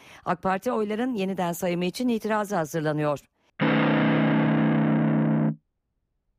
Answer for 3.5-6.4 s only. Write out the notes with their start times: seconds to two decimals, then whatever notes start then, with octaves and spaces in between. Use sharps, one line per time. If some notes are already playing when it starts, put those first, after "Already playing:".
3.61 D#3 A3 C#4 D#4 B4 C5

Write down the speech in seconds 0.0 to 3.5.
AK Parti oyların yeniden sayımı için itirazı hazırlanıyor.